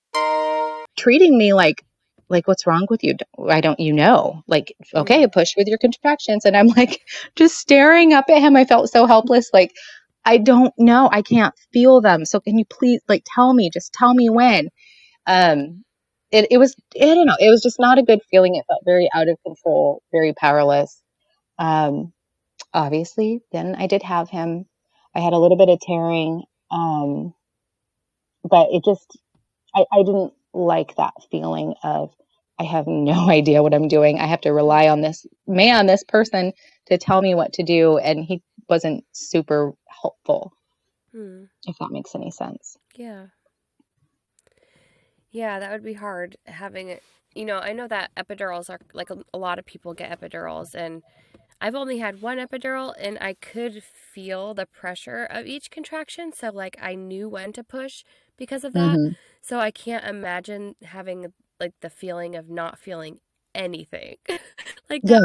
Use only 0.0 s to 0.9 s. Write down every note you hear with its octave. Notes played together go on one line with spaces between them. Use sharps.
D#4 A#4 C6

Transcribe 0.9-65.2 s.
treating me like like what's wrong with you? Why don't you know? Like okay, push with your contractions and I'm like just staring up at him. I felt so helpless like I don't know. I can't feel them. So can you please like tell me, just tell me when. Um it, it was I don't know, it was just not a good feeling. It felt very out of control, very powerless. Um obviously then I did have him. I had a little bit of tearing. Um but it just I, I didn't like that feeling of I have no idea what I'm doing. I have to rely on this man, this person to tell me what to do. And he wasn't super helpful, Hmm. if that makes any sense. Yeah. Yeah, that would be hard having it. You know, I know that epidurals are like a, a lot of people get epidurals, and I've only had one epidural, and I could feel the pressure of each contraction. So, like, I knew when to push because of that. Mhm. So, I can't imagine having like the feeling of not feeling anything. like, Yeah, that